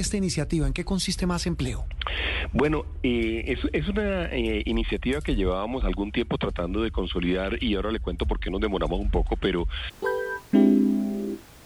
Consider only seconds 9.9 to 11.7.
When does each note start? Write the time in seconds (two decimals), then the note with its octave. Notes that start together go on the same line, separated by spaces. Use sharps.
10.02 G4 A4 B4 B5 G6
10.53 G#3 C4 D4 E4 F4 G4